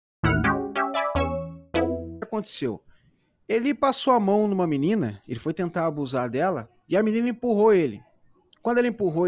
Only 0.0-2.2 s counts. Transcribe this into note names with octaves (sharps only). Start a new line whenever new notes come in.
A1 D#2 E4 F#5 F6
G#3 C#4 F#4 G4
C#4 G4 E5
D5 E5 G#5 B5 D6
E2 C#4 C#6 E6
F2 B3 E4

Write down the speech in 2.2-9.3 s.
aconteceu? Ele passou a mão numa menina, ele foi tentar abusar dela e a menina empurrou ele. Quando ele empurrou